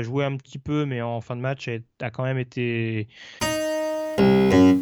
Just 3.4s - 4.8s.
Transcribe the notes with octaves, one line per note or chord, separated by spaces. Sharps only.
D#4
C2
F#2